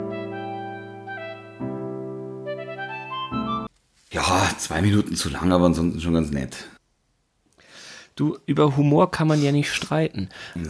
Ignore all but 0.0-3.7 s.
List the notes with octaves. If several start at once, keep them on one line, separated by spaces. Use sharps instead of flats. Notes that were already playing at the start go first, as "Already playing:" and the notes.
Already playing: A2 G3 E4
E5
G5
G5
E5
C3 G3 E4 G4
D5
E5
E5
G5
A5
C6
C2 C3 A3 E6
D6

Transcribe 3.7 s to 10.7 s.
ja, zwei Minuten zu lang, aber ansonsten schon ganz nett. Du, über Humor kann man ja nicht streiten. Natürlich.